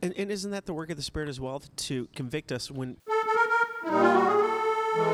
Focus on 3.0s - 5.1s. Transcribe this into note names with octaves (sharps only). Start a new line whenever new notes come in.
A4
A4
A#4
A#4
E4
A#2 G3 D#4
F4
F#4
G#4
A4
E3 G#3